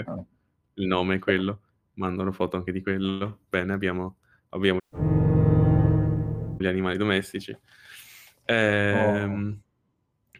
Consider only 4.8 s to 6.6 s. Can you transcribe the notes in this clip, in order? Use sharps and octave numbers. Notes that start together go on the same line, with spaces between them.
F1 D2 A2 D#3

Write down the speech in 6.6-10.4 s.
gli animali domestici. oh. Ehm,